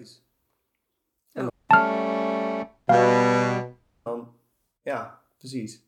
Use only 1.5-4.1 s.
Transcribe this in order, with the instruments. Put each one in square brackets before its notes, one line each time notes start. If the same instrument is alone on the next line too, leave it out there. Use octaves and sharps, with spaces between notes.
[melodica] G3 A3 C#4 [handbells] A5 F6
[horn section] B2 [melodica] G3 [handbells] F5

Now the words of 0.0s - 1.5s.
is. En Oh.